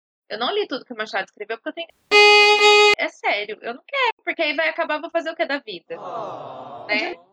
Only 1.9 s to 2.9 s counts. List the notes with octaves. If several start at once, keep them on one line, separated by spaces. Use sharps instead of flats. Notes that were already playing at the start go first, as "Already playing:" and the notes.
G#4
G#4